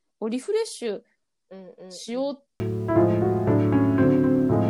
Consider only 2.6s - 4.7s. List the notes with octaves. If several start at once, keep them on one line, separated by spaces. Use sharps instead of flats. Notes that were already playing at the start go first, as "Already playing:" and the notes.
Already playing: A2 F#3
E4
A2 F3 G#3 F4
F#4
A2 F#3 D4
C#4
D3 F#3 C4
C4
A2 F3 G#3 C4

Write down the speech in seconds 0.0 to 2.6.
こうリフレッシュしようっ